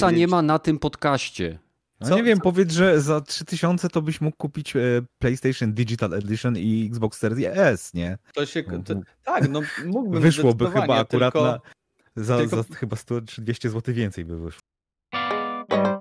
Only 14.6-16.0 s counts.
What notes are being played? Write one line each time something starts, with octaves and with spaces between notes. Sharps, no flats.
B3 D5 F5
G#3
G#2 G3 B4 C#5 D#5
C5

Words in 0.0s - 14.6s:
Jezusa nie ma na tym podcaście. No co, nie wiem, co? powiedz, że za 3000 to byś mógł kupić e, PlayStation Digital Edition i Xbox Series S, nie? To się, to, tak, no mógłbym Wyszłoby chyba akurat tylko... na za, tylko, za chyba 100 czy 200 zł więcej by wyszło.